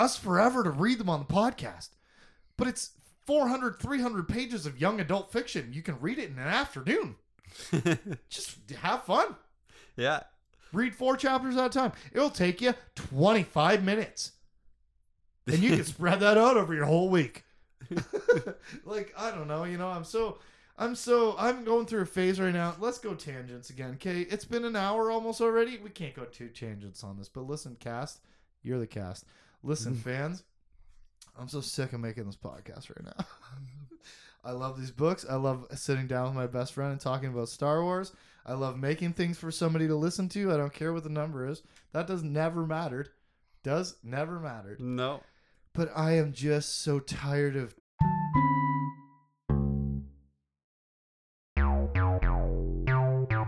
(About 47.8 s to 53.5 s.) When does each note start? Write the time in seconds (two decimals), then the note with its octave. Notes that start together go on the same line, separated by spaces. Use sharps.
48.01 D#3 F#3 A5
48.34 D3 C4 C#4 B5
49.50 C#2
51.57 C#2
51.95 F#2
52.22 F1
52.87 C3
53.30 A2